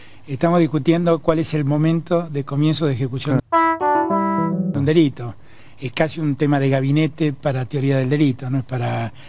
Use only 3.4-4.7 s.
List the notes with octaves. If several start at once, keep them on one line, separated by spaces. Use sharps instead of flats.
E4
D4 F#4
E4
G3 E4
E3
F#3